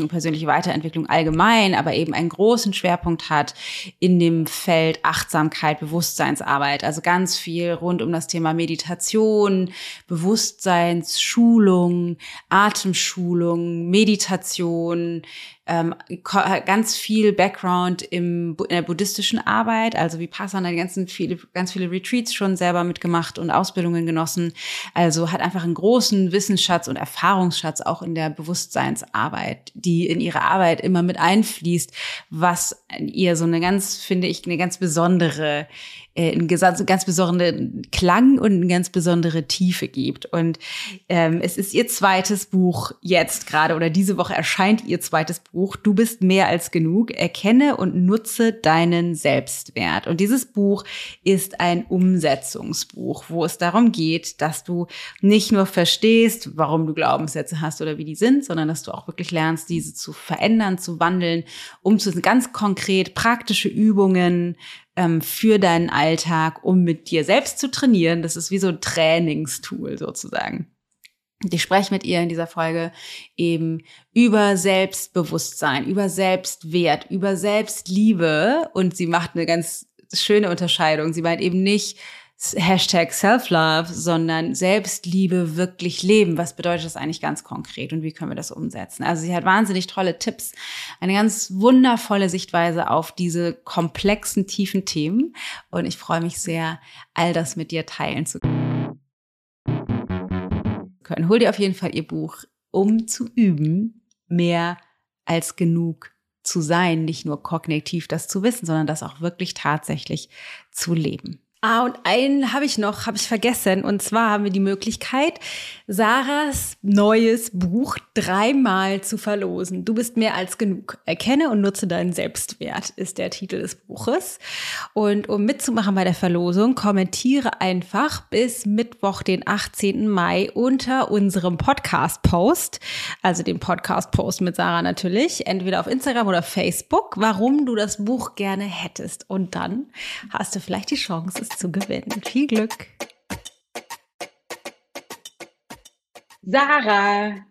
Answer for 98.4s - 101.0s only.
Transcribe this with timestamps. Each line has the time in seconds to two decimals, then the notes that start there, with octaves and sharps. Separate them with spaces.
98.44 B2 D#3
99.68 B2 D#3
99.89 G#2 B2
100.09 F#2
100.31 F#2
100.51 E2 G#2
100.65 F#2 A2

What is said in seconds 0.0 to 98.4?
und persönliche Weiterentwicklung allgemein, aber eben einen großen Schwerpunkt hat in dem Feld Achtsamkeit, Bewusstseinsarbeit, also ganz viel rund um das Thema Meditation, Bewusstseinsschulung, Atemschulung, Meditation, ähm, ganz viel Background im, in der buddhistischen Arbeit, also wie Vipassana, ganzen viele, ganz viele Retreats schon selber mitgemacht und Ausbildungen genossen. Also hat einfach einen großen Wissensschatz und Erfahrungsschatz auch in der Bewusstseinsarbeit, die in ihre Arbeit immer mit einfließt, was ihr so eine ganz, finde ich, eine ganz besondere äh, einen ganz, ganz besonderen Klang und eine ganz besondere Tiefe gibt. Und ähm, es ist ihr zweites Buch jetzt gerade oder diese Woche erscheint ihr zweites Buch. Du bist mehr als genug. Erkenne und nutze deinen Selbstwert. Und dieses Buch ist ein Umsetzungsbuch, wo es darum geht, dass du nicht nur verstehst, warum du Glaubenssätze hast oder wie die sind, sondern dass du auch wirklich lernst, diese zu verändern, zu wandeln, um zu ganz konkret praktische Übungen ähm, für deinen Alltag, um mit dir selbst zu trainieren. Das ist wie so ein Trainingstool sozusagen. Ich spreche mit ihr in dieser Folge eben über Selbstbewusstsein, über Selbstwert, über Selbstliebe. Und sie macht eine ganz schöne Unterscheidung. Sie meint eben nicht, Hashtag Self-Love, sondern Selbstliebe wirklich leben. Was bedeutet das eigentlich ganz konkret und wie können wir das umsetzen? Also sie hat wahnsinnig tolle Tipps, eine ganz wundervolle Sichtweise auf diese komplexen, tiefen Themen und ich freue mich sehr, all das mit dir teilen zu